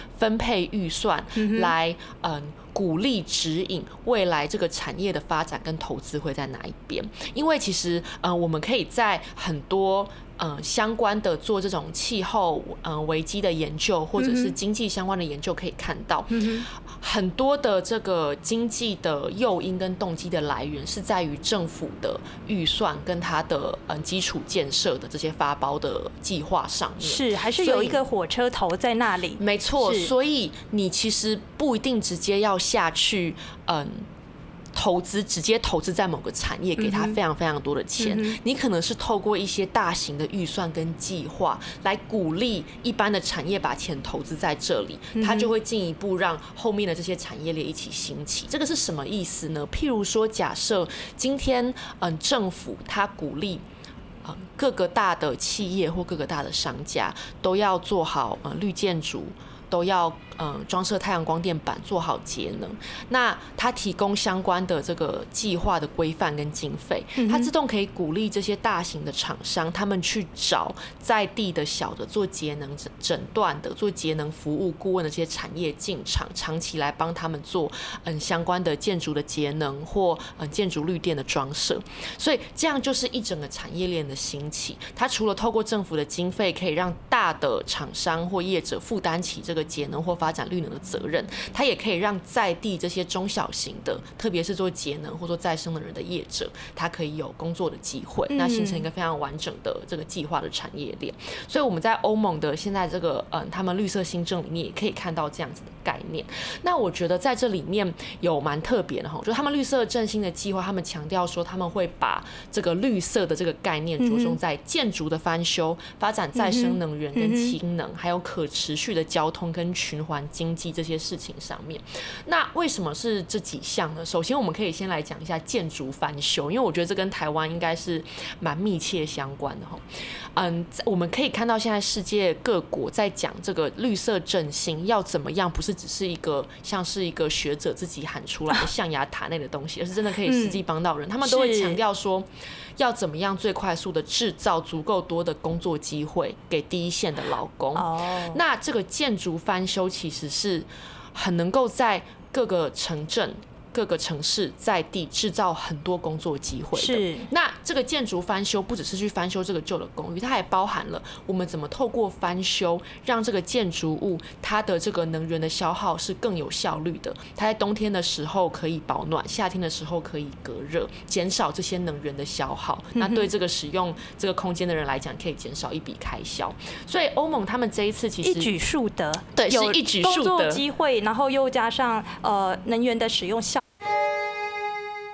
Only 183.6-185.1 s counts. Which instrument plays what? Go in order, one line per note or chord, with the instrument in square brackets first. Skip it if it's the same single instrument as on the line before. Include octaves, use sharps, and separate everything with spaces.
[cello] G#4 [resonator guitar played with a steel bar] A#4 D5 [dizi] G#5